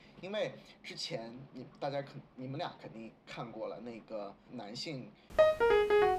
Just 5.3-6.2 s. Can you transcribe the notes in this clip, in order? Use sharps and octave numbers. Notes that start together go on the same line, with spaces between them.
D#5
A#4
G#4
G#4
F#4